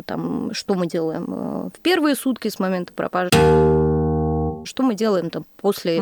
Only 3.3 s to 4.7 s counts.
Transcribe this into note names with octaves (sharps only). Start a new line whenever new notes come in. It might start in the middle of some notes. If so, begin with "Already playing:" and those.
D#2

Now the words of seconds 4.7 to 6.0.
что мы делаем там после,